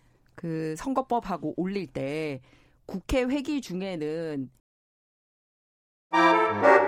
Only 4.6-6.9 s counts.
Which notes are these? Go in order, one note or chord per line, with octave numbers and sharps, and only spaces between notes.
F3 E4 G5 A#5 D6
A4
G#2
C#4 D4 F#4 G4 A#4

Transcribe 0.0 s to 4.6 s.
그 선거법하고 올릴 때 국회 회기 중에는